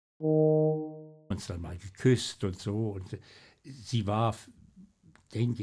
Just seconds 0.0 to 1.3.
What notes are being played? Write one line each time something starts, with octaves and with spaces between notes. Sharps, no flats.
D#3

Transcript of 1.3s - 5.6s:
uns dann mal geküsst und so. Und äh, sie war, denke